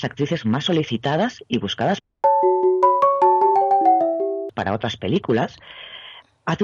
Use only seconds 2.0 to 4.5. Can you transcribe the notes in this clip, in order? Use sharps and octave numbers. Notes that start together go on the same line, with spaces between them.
C#5 A5
F#4
F#4
C#5 B5
C#5 C#6
F#4 A5
G4 A5
G5
C#5
G5
E4 F#5
E4 E5
G4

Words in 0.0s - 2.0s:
actrices más solicitadas y buscadas